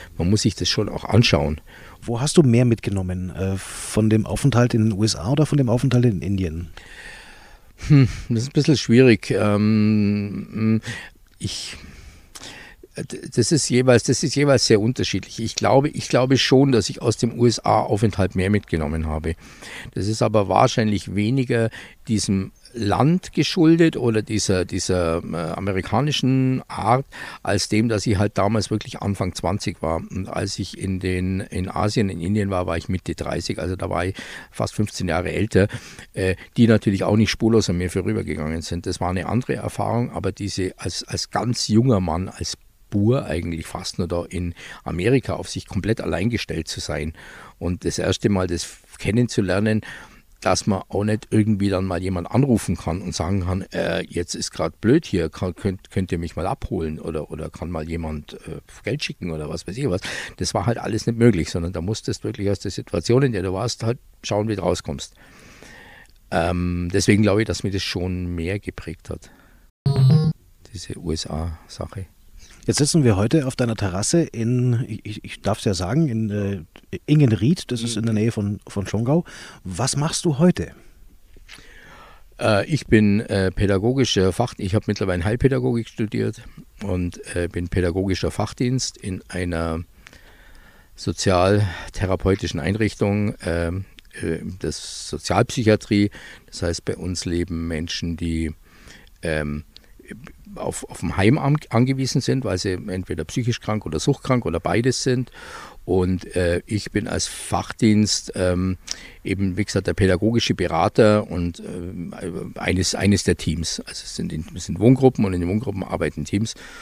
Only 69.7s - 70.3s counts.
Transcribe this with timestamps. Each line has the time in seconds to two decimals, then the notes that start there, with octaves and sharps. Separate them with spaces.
69.86 C#3
69.96 C3
70.11 D#3